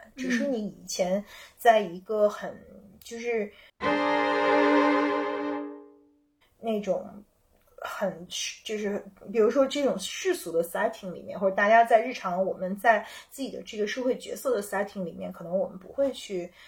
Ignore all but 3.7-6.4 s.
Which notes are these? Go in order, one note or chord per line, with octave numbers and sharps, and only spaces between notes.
D4 G#4 A#4 C5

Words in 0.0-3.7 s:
只是你以前在一个很就是